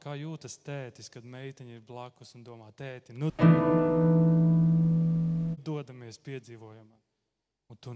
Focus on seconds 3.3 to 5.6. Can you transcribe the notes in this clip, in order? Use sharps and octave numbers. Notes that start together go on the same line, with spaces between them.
E3 A3 B3 D4 D#4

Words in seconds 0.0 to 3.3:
kā jūtas tētis, kad meitiņa ir blakus un domā, tēti, nu